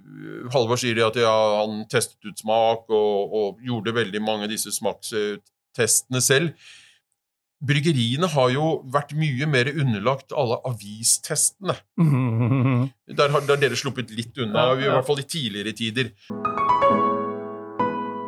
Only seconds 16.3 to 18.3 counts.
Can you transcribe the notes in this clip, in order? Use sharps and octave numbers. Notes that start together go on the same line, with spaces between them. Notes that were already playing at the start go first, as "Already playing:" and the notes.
Already playing: A2 G#3 B3
D#6
C#6
B5
C#5 C#6
A2 G#3 B3
A2 G#3 B3 B4 B5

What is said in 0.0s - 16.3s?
Halvor sier at ja, han testet ut smak og, og gjorde veldig mange av disse smakstestene selv. Bryggeriene har jo vært mye mer underlagt alle avistestene. Mhm. Der har, der har dere sluppet litt unna, i hvert fall i tidligere tider.